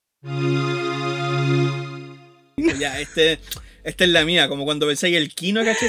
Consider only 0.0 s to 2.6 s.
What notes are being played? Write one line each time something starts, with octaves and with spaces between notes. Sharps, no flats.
C#3 F4 F5 D#6